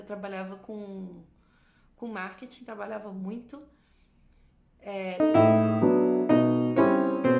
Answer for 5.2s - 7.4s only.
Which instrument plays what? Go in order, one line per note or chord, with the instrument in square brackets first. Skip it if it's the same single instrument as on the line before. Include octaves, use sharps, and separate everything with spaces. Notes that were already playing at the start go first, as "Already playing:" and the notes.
Already playing: [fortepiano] D#4 D#5
[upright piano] A2 [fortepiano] E4 E5
[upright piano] F#3 B3 D4
[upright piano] B2 [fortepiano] D#4 D#5
[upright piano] G3 C4 E4 [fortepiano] C#4 C#5
[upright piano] B2 [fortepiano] C4 C5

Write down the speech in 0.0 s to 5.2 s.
trabalhava com, com marketing, trabalhava muito. É,